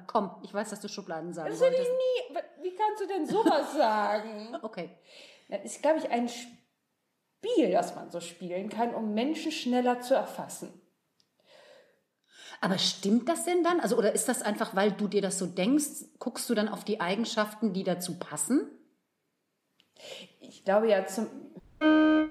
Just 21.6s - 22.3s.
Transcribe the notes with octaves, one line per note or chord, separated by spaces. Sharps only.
D#4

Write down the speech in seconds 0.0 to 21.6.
Komm, ich weiß, dass du Schubladen sagen Das hätte ich wolltest. nie. Wie kannst du denn sowas sagen? Okay. Das ist, glaube ich, ein Spiel, das man so spielen kann, um Menschen schneller zu erfassen. Aber stimmt das denn dann? Also, oder ist das einfach, weil du dir das so denkst, guckst du dann auf die Eigenschaften, die dazu passen? Ich glaube ja zum,